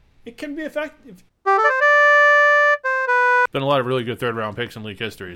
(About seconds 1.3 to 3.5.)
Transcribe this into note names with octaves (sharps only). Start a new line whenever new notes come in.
G4
A4
D5
C5
D5
C5
B4